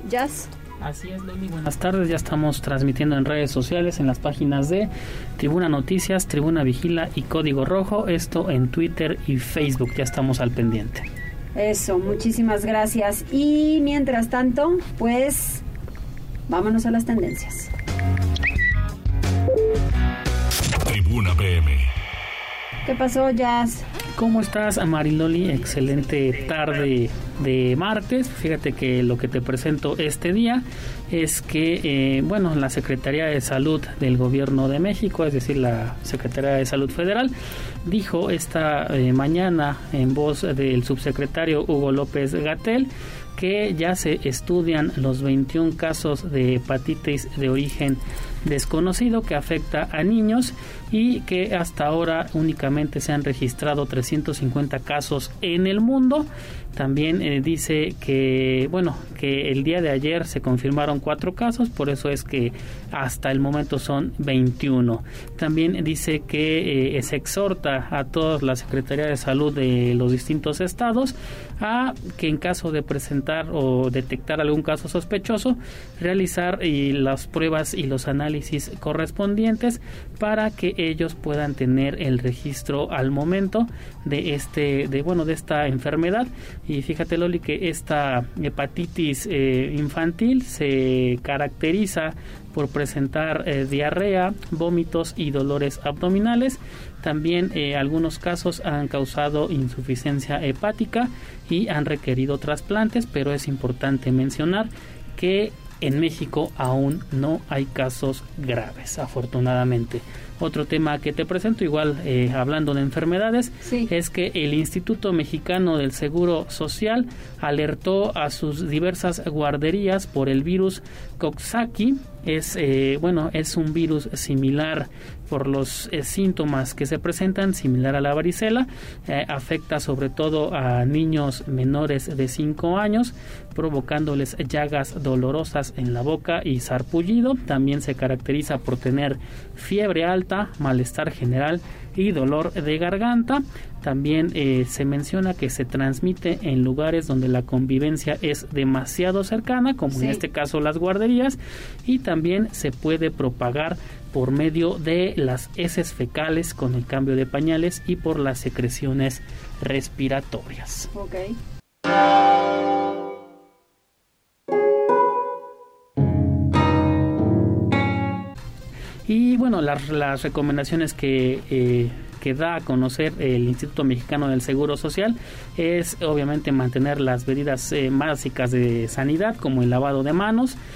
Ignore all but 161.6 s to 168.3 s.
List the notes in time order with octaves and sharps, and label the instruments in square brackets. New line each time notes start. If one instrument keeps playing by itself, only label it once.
[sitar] G2 F3
[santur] G#4 C#5
B4
[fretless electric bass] F1 G#2 C#3
[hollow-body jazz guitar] C#2 D#4
[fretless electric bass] F#2 A2
[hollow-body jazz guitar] C#4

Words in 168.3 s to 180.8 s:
Y bueno, las, las recomendaciones que eh, que da a conocer el Instituto Mexicano del Seguro Social es obviamente mantener las medidas eh, básicas de sanidad como el lavado de manos,